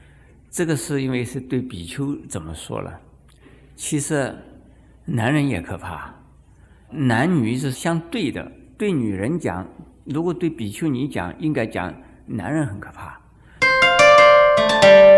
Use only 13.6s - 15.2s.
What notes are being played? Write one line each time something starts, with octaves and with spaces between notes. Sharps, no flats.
C5
F5
D5
C5
A3
A5
G3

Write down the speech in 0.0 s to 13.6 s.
这个是因为是对比丘怎么说了？其实，男人也可怕，男女是相对的。对女人讲，如果对比丘尼讲，应该讲男人很可怕；